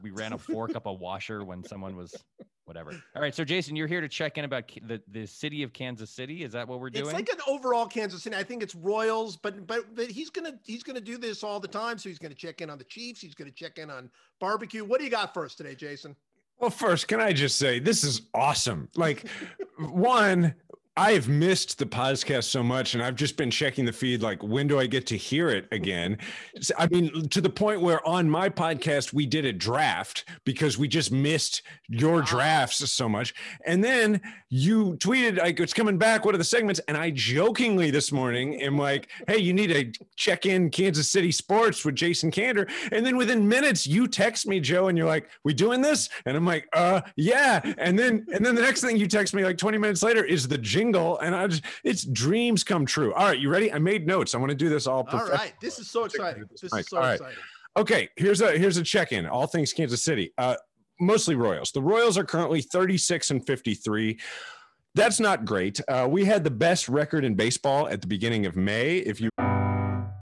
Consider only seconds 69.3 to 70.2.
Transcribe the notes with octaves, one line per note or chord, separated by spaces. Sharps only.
G2 B2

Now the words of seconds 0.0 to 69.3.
We ran a fork up a washer when someone was whatever. All right, so Jason, you're here to check in about the the city of Kansas City. Is that what we're doing? it's like an overall Kansas City. I think it's Royals, but but but he's gonna he's gonna do this all the time. So he's gonna check in on the Chiefs. He's gonna check in on barbecue. What do you got for us today, Jason? Well, first, can I just say this is awesome? Like, one, I have missed the podcast so much, and I've just been checking the feed. Like, when do I get to hear it again? I mean, to the point where on my podcast we did a draft because we just missed your drafts so much, and then you tweeted like it's coming back. What are the segments? And I jokingly this morning am like, "Hey, you need to check in Kansas City sports with Jason Kander," and then within minutes you text me, Joe, and you're like, "We doing this?" And I'm like, "Uh, yeah." And then and then the next thing you text me like 20 minutes later is the jingle, and I just it's dreams come true. All right, you ready? I made notes. I want to do this all. All perfect. this is so exciting. This is so right. exciting. Okay, here's a here's a check-in. All things Kansas City. Uh mostly Royals. The Royals are currently 36 and 53. That's not great. Uh, we had the best record in baseball at the beginning of May, if you